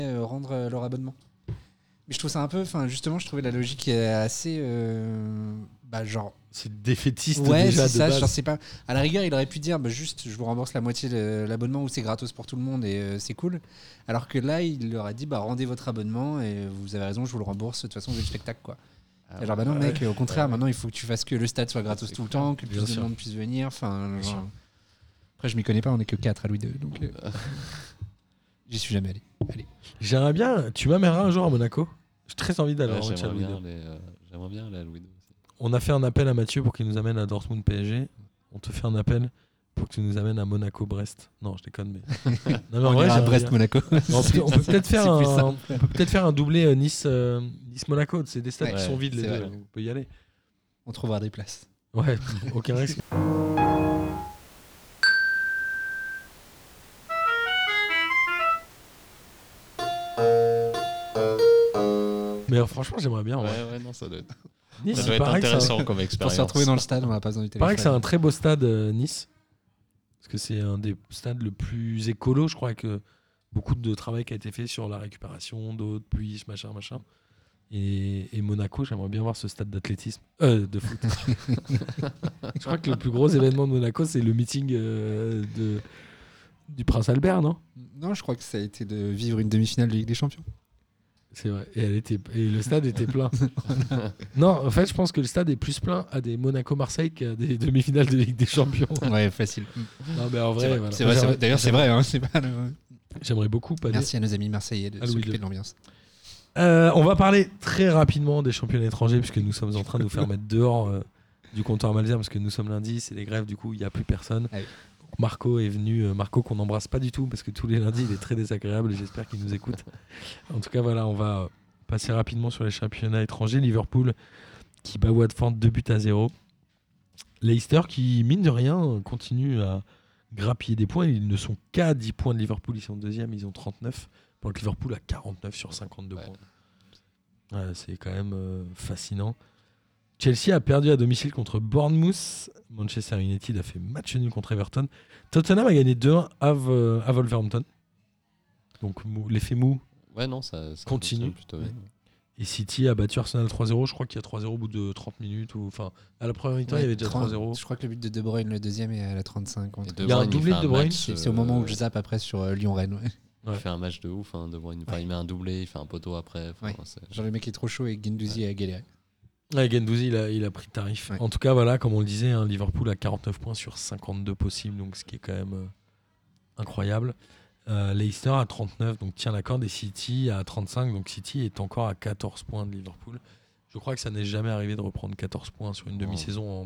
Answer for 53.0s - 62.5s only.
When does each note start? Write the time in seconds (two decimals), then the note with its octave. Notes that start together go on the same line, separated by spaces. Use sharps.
53.12 G#1 G2 D#3 E3
53.57 C#2 F#2 G#5
55.03 G6
57.10 E5
57.26 A#4
57.46 F#5
57.67 G#4
57.90 E4
58.10 C6
58.27 F4
58.39 E5
59.79 F4
60.18 A#2
60.74 F4
61.15 A2
61.39 A#4
61.75 G#2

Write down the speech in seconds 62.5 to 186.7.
Mais euh, franchement, j'aimerais bien. Ouais, ouais. ouais, non, ça doit être, Nice, ça doit être intéressant comme Pour expérience. se retrouver dans le stade, on va pas besoin du paraît que c'est téléphone. un très beau stade euh, Nice, parce que c'est un des stades le plus écolo, je crois que beaucoup de travail qui a été fait sur la récupération d'eau, de pluie, machin, machin. Et, et Monaco, j'aimerais bien voir ce stade d'athlétisme, euh, de foot. je crois que le plus gros événement de Monaco, c'est le meeting euh, de du Prince Albert, non? Non, je crois que ça a été de vivre une demi-finale de Ligue des Champions. C'est vrai. Et, elle était, et le stade était plein. non, en fait, je pense que le stade est plus plein à des Monaco-Marseille qu'à des demi-finales de Ligue des Champions. Ouais, facile. Non, mais en vrai, voilà. D'ailleurs, c'est vrai. hein, J'aimerais beaucoup pas Merci à nos amis marseillais de s'occuper de l'ambiance. Euh, on va parler très rapidement des championnats étrangers puisque nous sommes en train de nous faire mettre dehors euh, du comptoir Malzer parce que nous sommes lundi, c'est les grèves, du coup il n'y a plus personne. Ah oui. Donc, Marco est venu, euh, Marco qu'on n'embrasse pas du tout parce que tous les lundis il est très désagréable et j'espère qu'il nous écoute. En tout cas voilà, on va passer rapidement sur les championnats étrangers. Liverpool qui bat Watford 2 buts à 0. Leicester qui, mine de rien, continue à grappiller des points. Ils ne sont qu'à 10 points de Liverpool, ils sont deuxième, ils ont 39. Que Liverpool a 49 sur 52 Ouais. points. Ouais, c'est quand même euh, fascinant. Chelsea a perdu à domicile contre Bournemouth. Manchester United a fait match nul contre Everton. Tottenham a gagné 2-1 à, V- à Wolverhampton. Donc l'effet mou. Ouais, non, ça, ça Continue. plutôt bien. Et City a battu Arsenal 3-0. Je crois qu'il y a 3-0 au bout de 30 minutes. Ou, enfin, à la première mi-temps, il y avait déjà 30, 3-0. Je crois que le but de De Bruyne, le deuxième, est à la 35. Et contre- De Il y a un doublé de De Bruyne, C'est c'est au moment où euh, je zappe après sur euh, Lyon-Rennes. Ouais. Il fait un match de ouf, hein, De Bruyne. Enfin, il met un doublé, il fait un poteau après. Ouais. Genre le mec est trop chaud et Gendouzi a galéré. Ouais, Gendouzi, il a, il a pris le tarif. Ouais. En tout cas, voilà, comme on le disait, hein, Liverpool a 49 points sur 52 possibles, donc ce qui est quand même euh, incroyable. Euh, Leicester à 39, donc tient la corde, et City à 35, donc City est encore à 14 points de Liverpool. Je crois que ça n'est jamais arrivé de reprendre 14 points sur une demi-saison en